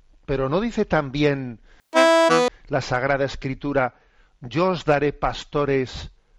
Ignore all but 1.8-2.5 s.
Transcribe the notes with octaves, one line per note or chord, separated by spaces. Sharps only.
C4 E4
E3 B3